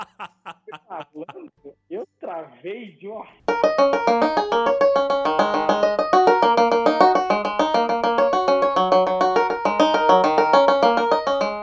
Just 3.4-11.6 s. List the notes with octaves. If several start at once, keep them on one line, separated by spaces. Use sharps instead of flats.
A#4
D#5
C#4
A#4
A#3
D#4
G#4
A#3
C#5
C#5
C#4
C#4
D#3
G#3
D#3
G#3
D#5
D#5
F#4
A#4
A#3
A#3
A#3
D#4
F#4
F#4
G#3
G#3
D#4
A#3
A#3
A#3
C#5
F#4
C#4
C#5
F#3
F#3
F#3
F#4
A#4
A#4
G#3
D#4
A#4
F#3
D#3
A#4
C#4
C#4
A#3
A#4
D#5
C#4
G#3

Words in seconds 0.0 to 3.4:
Falando, eu travei de uma